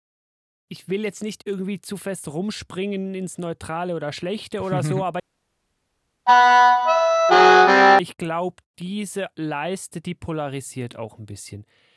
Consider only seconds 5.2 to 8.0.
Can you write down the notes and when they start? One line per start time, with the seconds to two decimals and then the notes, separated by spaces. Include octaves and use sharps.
6.28 F#5 B5
6.87 E5
7.31 F#3 G#4 F#5
7.67 G3 C4